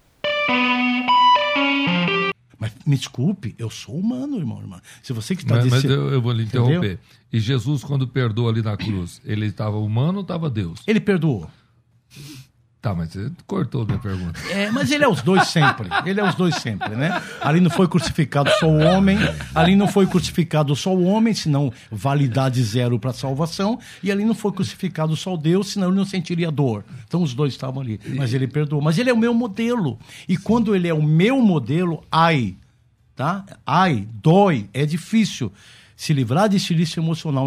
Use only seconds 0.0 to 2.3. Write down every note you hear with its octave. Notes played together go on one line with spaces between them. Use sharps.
D5
B3
B5
D5
C#4
F3
G4